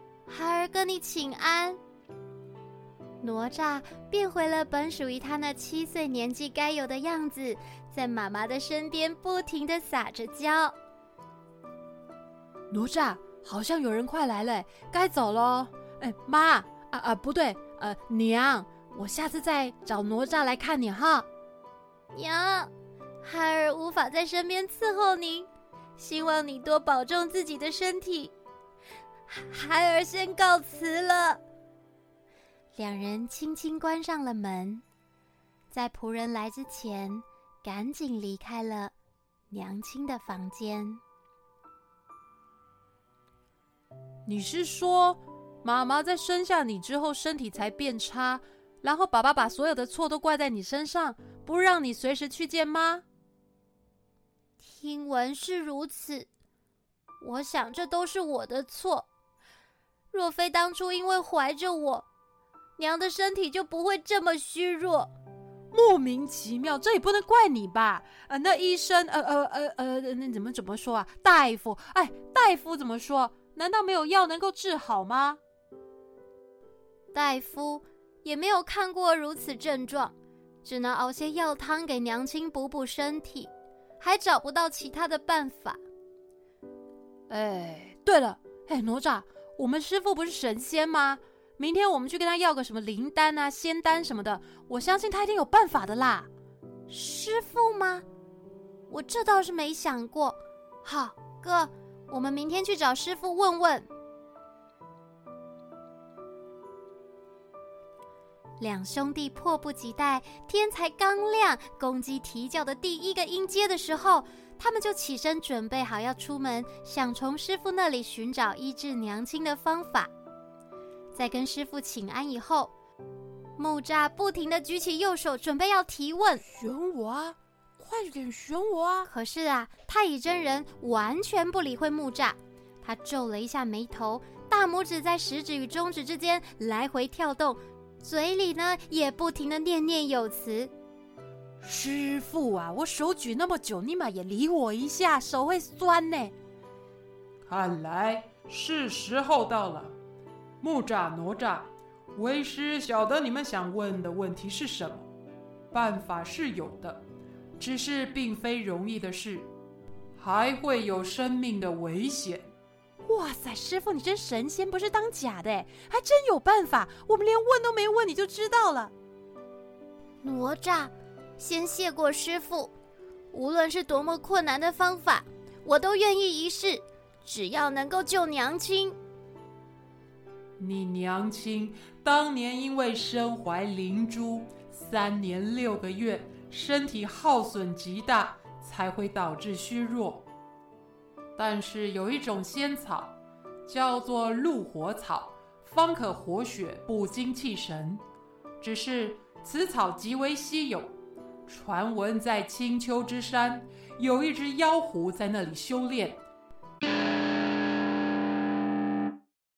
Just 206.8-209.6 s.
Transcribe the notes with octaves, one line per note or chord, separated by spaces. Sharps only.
G#3 D4